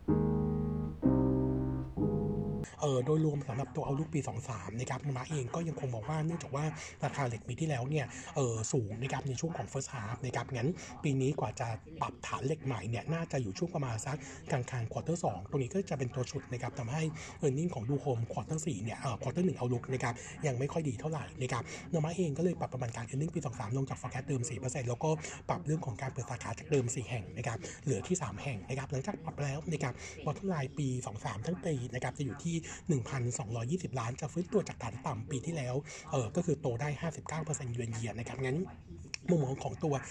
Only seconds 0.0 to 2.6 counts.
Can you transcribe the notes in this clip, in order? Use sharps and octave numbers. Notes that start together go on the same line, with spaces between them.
D#2 D#3 G#3
C2 C3 G3 C4 D#4
G1 G2 D#3 G#3